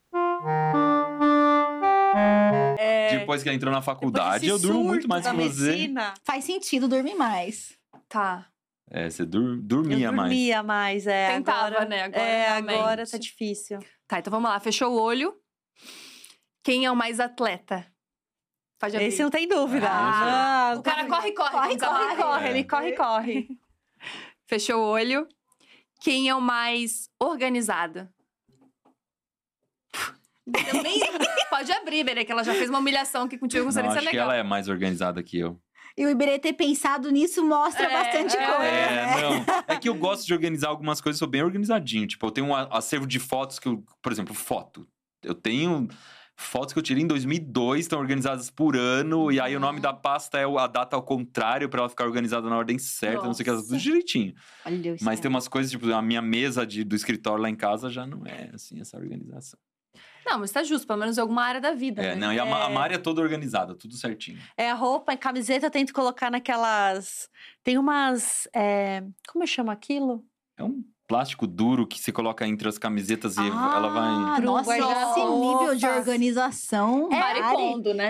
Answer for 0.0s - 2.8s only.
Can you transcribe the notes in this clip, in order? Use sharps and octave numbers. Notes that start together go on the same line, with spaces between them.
F4
D#3
D4
D4
G4
G#3
C#3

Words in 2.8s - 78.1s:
É, depois que ela entrou na faculdade, eu durmo muito mais que você. medicina, Faz sentido dormir mais. Tá. É, você dur- dormia mais. dormia mais, é. Tentava, agora, né? Agora, é, realmente. agora tá difícil. Tá, então vamos lá. Fechou o olho. Quem é o mais atleta? Pode abrir. Esse não tem dúvida. Ah, Ah, O cara corre, corre. Corre, corre, corre, É. ele corre, corre. Fechou o olho. Quem é o mais organizado? Também pode abrir, Berê, que ela já fez uma humilhação aqui contigo, não se é acho que ela é mais organizada que eu. E o Iberê ter pensado nisso mostra É, bastante é. coisa. É, né? não. É que eu gosto de organizar algumas coisas, sou bem organizadinho. Tipo, eu tenho um acervo de fotos que eu. Por exemplo, foto. Eu tenho fotos que eu tirei em 2002, estão organizadas por ano, e aí o nome da pasta é o- a data ao contrário, pra ela ficar organizada na ordem certa, não sei o que, Nossa. tudo direitinho. Olha. Mas tem umas coisas, tipo, a minha mesa de, do escritório lá em casa já não é assim, essa organização. Não, mas tá justo, pelo menos em alguma área da vida. É, né? não, e a, É. a Mari é toda organizada, tudo certinho. É a roupa, a camiseta, eu tento colocar naquelas. Tem umas. é, Como chama aquilo? É um plástico duro que se coloca entre as camisetas e ela vai. Ah, nossa, esse nível de organização. Mari Mari. Kondo, né?